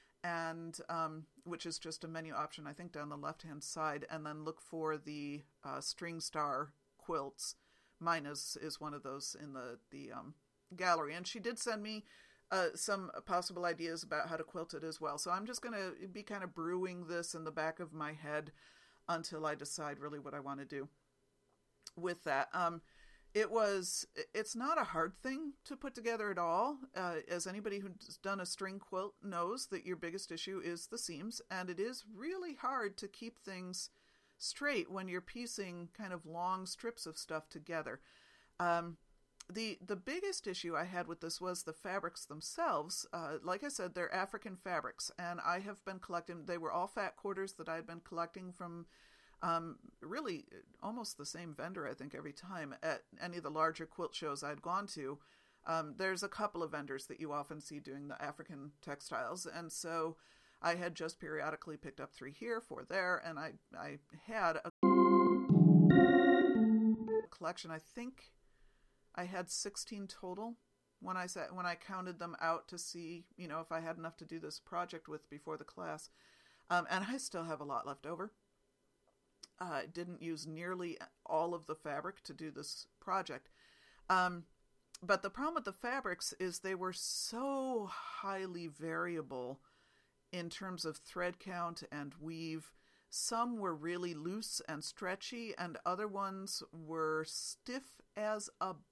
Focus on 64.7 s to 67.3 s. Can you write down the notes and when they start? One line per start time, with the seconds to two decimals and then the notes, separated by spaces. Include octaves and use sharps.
64.83 G3 C4 F4 C6
65.49 D3 E3 F#3 G#3
65.90 C4 C#4 F4 F#4 F5 A#6
66.55 A3
67.08 A4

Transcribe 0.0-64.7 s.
and um, which is just a menu option, I think down the left hand side, and then look for the uh, StringStar quilts. Mine is is one of those in the the um, gallery, and she did send me uh, some possible ideas about how to quilt it as well. So I'm just going to be kind of brewing this in the back of my head until I decide really what I want to do with that. Um, it was it's not a hard thing to put together at all uh, as anybody who's done a string quilt knows that your biggest issue is the seams and it is really hard to keep things straight when you're piecing kind of long strips of stuff together um, the the biggest issue I had with this was the fabrics themselves. Uh, like I said, they're African fabrics, and I have been collecting. They were all fat quarters that I had been collecting from um, really almost the same vendor, I think, every time at any of the larger quilt shows I'd gone to. Um, there's a couple of vendors that you often see doing the African textiles, and so I had just periodically picked up three here, four there, and I I had a